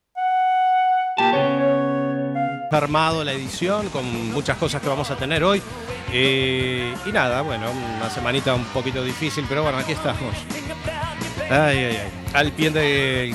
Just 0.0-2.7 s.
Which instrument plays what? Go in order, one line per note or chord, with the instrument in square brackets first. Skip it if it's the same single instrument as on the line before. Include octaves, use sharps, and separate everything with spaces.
[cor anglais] F#5
[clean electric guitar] A#2 A5 [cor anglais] G4
[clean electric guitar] C#3 B3 [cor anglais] C#5
[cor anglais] C#5
F5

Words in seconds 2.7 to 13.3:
armado la edición con muchas cosas que vamos a tener hoy. Eh, y nada, bueno, una semanita un poquito difícil, pero bueno, aquí estamos. Ay, ay. Al pie del